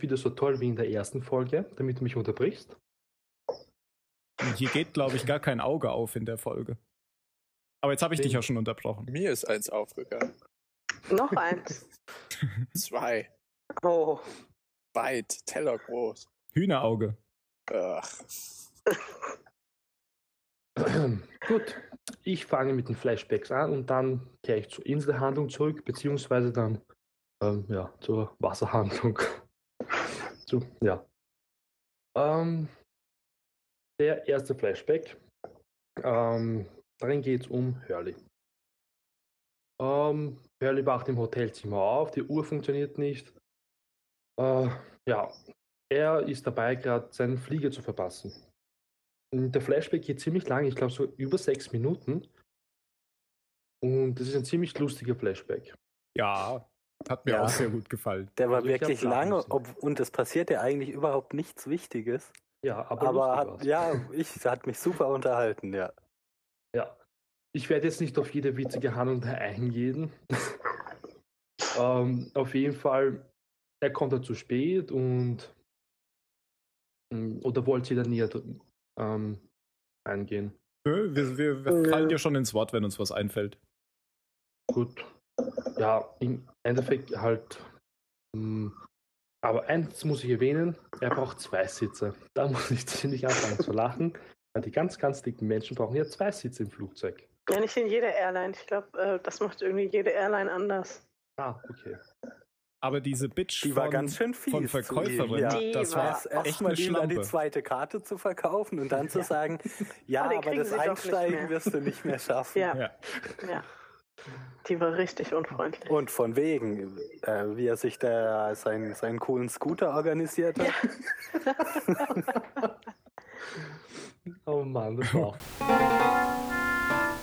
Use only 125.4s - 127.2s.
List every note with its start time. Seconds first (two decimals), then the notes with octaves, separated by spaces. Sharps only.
125.61 C#4
125.69 A#3 C4 F4
125.79 A#3 C4
125.90 A#3 C4
125.99 B3 C#4
126.50 F4
126.90 D4 E4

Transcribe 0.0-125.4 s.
wieder so toll wie in der ersten Folge, damit du mich unterbrichst. Hier geht, glaube ich, gar kein Auge auf in der Folge. Aber jetzt habe ich Den, dich ja schon unterbrochen. Mir ist eins aufgegangen. Noch eins. Zwei. Oh. Weit, Teller groß. Hühnerauge. Ach. Gut, ich fange mit den Flashbacks an und dann kehre ich zur Inselhandlung zurück, beziehungsweise dann ähm, ja, zur Wasserhandlung. zu, ja. Ähm, der erste Flashback. Ähm, darin geht es um Hurley. Ähm, Hurley wacht im Hotelzimmer auf, die Uhr funktioniert nicht. Äh, ja, er ist dabei, gerade seinen Flieger zu verpassen. Der Flashback geht ziemlich lang, ich glaube so über sechs Minuten. Und das ist ein ziemlich lustiger Flashback. Ja, hat mir ja. auch sehr gut gefallen. Der war also wirklich lange ob, und es passiert ja eigentlich überhaupt nichts Wichtiges. Ja, aber, aber hat, ja, ich hat mich super unterhalten, ja. Ja, ich werde jetzt nicht auf jede witzige Handlung eingehen. ähm, auf jeden Fall, er kommt da zu spät und mm, oder wollt ihr da näher ähm, eingehen? Nö, wir, wir, wir fallen dir schon ins Wort, wenn uns was einfällt. Gut. Ja, im Endeffekt halt. Mh, mm, aber eins muss ich erwähnen, er braucht zwei Sitze. Da muss ich ziemlich anfangen zu lachen. Weil die ganz, ganz dicken Menschen brauchen ja zwei Sitze im Flugzeug. Ja, nicht in jeder Airline. Ich glaube, äh, das macht irgendwie jede Airline anders. Ah, okay. Aber diese Bitch die war ganz schön fies von Verkäuferin, ja. das war echt eine Schlampe. die zweite Karte zu verkaufen und dann zu sagen, ja, aber das Einsteigen wirst du nicht mehr schaffen. Ja. ja. ja. Die war richtig unfreundlich. Und von wegen, äh, wie er sich da seinen, seinen coolen Scooter organisiert hat. Oh Mann, das war auch